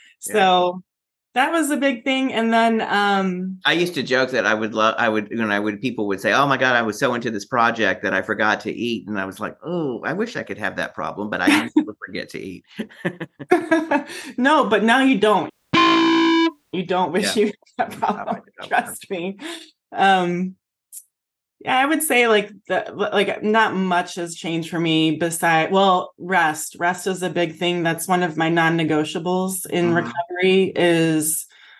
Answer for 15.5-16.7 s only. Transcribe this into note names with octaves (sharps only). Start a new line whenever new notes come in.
E4 C6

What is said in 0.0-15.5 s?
Yeah. So that was a big thing and then um i used to joke that i would love i would when i would people would say oh my god i was so into this project that i forgot to eat and i was like oh i wish i could have that problem but i never forget to eat. No but now you don't.